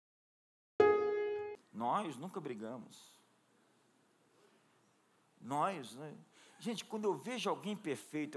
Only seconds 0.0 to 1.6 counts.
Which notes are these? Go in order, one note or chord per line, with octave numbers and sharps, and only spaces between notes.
G#4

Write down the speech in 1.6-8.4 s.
nós nunca brigamos. Nós, né? Gente, quando eu vejo alguém perfeito,